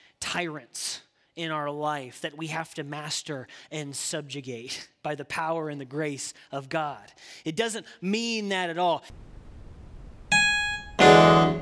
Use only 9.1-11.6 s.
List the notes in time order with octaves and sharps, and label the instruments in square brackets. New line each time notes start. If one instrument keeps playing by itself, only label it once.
[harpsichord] G#5
[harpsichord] E2 F#3 D4 [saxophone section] D3 G#3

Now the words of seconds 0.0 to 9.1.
tyrants in our life that we have to master and subjugate by the power and the grace of God. It doesn't mean that at all.